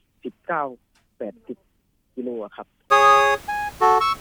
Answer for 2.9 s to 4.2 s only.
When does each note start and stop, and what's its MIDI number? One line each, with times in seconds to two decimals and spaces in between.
2.91 3.34 68
2.91 3.34 73
2.91 3.34 87
3.48 3.68 80
3.81 3.98 66
3.81 3.98 69
4.01 4.12 85
4.01 4.12 88